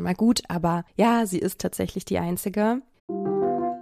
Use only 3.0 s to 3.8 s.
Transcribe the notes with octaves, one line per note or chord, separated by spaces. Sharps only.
G3 F4
D#3 G4
B3 F4
F4